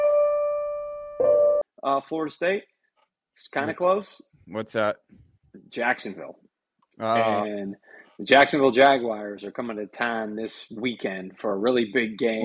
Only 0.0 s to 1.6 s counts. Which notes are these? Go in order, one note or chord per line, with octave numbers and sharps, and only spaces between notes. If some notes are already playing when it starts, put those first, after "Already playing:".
Already playing: D5
C5
D5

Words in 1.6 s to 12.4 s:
uh, Florida State. It's kind of close. What's that? Jacksonville. Uh, and the Jacksonville Jaguars are coming to town this weekend for a really big game.